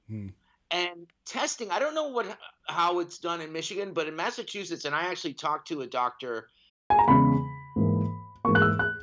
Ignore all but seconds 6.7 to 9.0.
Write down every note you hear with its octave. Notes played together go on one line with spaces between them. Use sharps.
G#5
A#5
E2 C#3 G#3 B5
G#2 E3 A#3
G#2 E3 A#3 C#6
F#6
E6
F#6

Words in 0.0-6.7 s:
Hmm. And testing, I don't know what how it's done in Michigan, but in Massachusetts, and I actually talked to a doctor